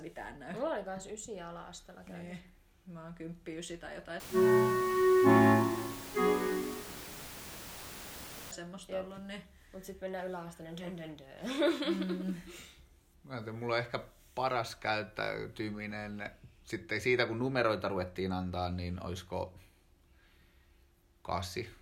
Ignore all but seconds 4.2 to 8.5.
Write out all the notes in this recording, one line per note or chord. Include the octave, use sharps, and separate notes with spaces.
B2 F#3 A3 F#4
A2 F#3 A3 C#4 F4
F#3 B3 D4 F#4 G#4
F#4 G#4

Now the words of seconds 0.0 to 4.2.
mitään näy. Mulla oli kans ysi ala-astella käynyt. Niin. Mä oon kymppi, ysi tai jotain